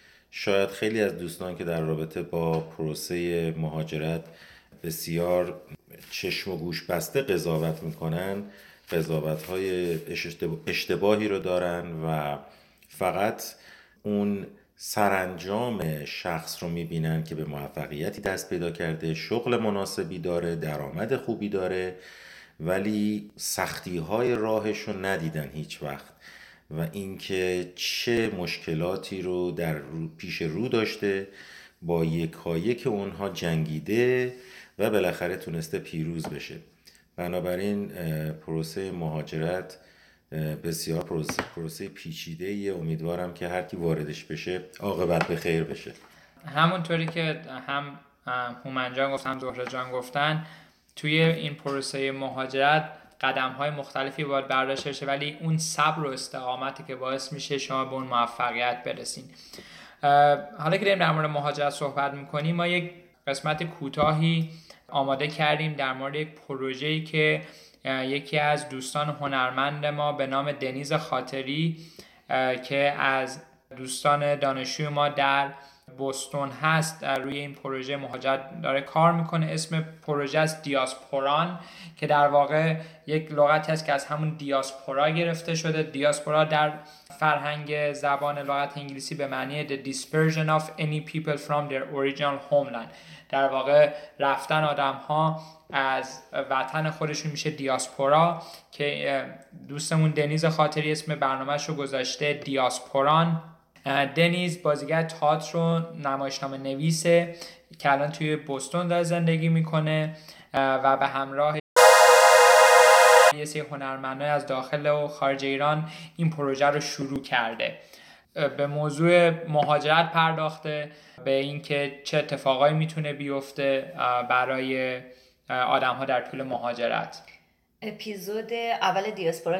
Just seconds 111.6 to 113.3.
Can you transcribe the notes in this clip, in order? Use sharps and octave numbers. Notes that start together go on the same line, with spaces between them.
B4 C5 D#5 F5 G#5 A#5